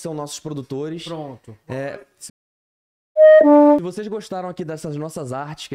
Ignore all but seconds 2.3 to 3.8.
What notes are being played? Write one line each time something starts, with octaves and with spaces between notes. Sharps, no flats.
D#5
D4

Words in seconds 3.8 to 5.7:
vocês gostaram aqui dessas nossas artes que